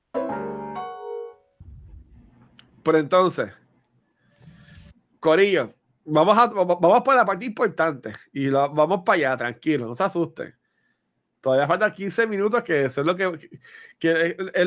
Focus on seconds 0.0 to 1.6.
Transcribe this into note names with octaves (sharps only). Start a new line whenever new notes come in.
C4 E4 B4 C#5 E5
D2 G3 G#4 A#4
F#5 C#6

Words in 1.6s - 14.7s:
Pero entonces, Corillo, vamos, a, vamos para la parte importante y lo- vamos para allá, tranquilo, no se asusten. Todavía faltan 15 minutos, que eso es lo que, que es